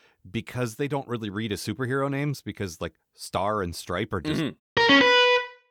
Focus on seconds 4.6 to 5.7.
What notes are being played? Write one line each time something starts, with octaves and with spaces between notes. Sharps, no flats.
A#4
C#4
B4